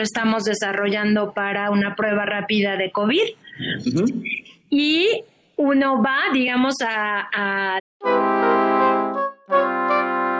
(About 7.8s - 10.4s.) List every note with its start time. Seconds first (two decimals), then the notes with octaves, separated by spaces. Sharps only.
8.03 G#3 C4 E4 G4 B4
8.40 A#4
8.77 C5
9.13 C#5
9.50 G3 C4 F4 C#5
9.88 D5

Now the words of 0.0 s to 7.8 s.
estamos desarrollando para una prueba rápida de COVID. Y uno va, digamos, a,